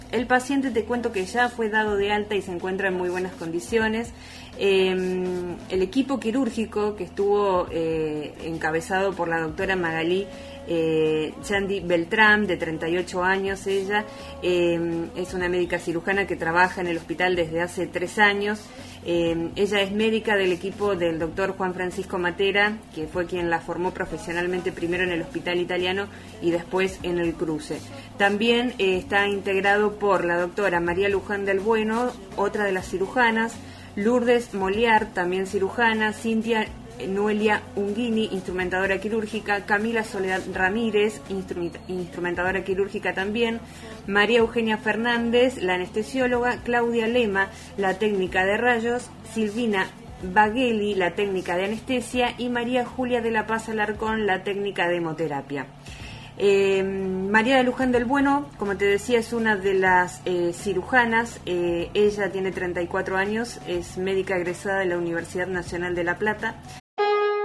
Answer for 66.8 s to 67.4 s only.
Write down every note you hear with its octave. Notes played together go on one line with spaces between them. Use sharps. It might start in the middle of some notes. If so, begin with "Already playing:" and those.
G#4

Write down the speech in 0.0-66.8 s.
El paciente te cuento que ya fue dado de alta y se encuentra en muy buenas condiciones. Em, el equipo quirúrgico que estuvo eh, encabezado por la doctora Magalí eh, Chandy Beltrán, de 38 años, ella em, es una médica cirujana que trabaja en el hospital desde hace tres años. Em, ella es médica del equipo del doctor Juan Francisco Matera, que fue quien la formó profesionalmente primero en el hospital italiano y después en el cruce. También eh, está integrado por la doctora María Luján del Bueno, otra de las cirujanas, Lourdes Moliar, también cirujana, Cintia Noelia Unguini, instrumentadora quirúrgica, Camila Soledad Ramírez, instrumentadora quirúrgica también, María Eugenia Fernández, la anestesióloga, Claudia Lema, la técnica de rayos, Silvina Bagheli, la técnica de anestesia, y María Julia de la Paz Alarcón, la técnica de hemoterapia. Eh, María de Luján del Bueno, como te decía, es una de las eh, cirujanas. Eh, ella tiene 34 años, es médica egresada de la Universidad Nacional de La Plata